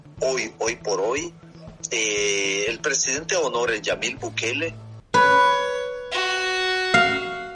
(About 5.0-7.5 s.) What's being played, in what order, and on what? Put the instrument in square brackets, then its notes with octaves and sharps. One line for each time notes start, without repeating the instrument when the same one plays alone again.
[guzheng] B4 [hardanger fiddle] C#5
[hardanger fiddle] F#4
[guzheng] F5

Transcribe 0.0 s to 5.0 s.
hoy hoy por hoy eh, el presidente de honor el Yamil Bukele